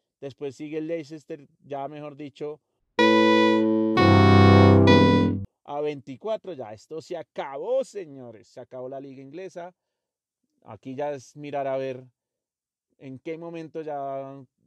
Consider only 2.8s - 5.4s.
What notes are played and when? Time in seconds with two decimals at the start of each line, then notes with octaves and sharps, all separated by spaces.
2.99 A2 B4
3.97 G2 C3 E3 F#4
4.87 E1 B4